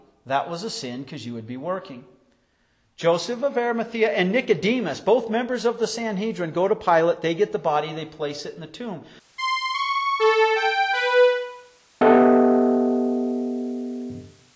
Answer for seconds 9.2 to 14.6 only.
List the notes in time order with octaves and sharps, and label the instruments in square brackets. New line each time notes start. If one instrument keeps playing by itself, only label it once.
[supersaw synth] C6
C#6
A4
G5
B4
[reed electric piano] B3 G4 A4 D#5 E5 F#5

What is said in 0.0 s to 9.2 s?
that was a sin because you would be working. Joseph of Arimathea and Nicodemus, both members of the Sanhedrin, go to Pilate. They get the body, they place it in the tomb.